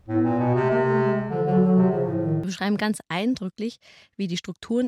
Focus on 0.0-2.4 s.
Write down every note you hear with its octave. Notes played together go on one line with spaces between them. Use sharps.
A2 B3
A#2
B2
C3
A3
C3 A#3
A3
G#3
D3 F3
D3 F#3
D3 F#3
C3
C#3 F3
A2
D#3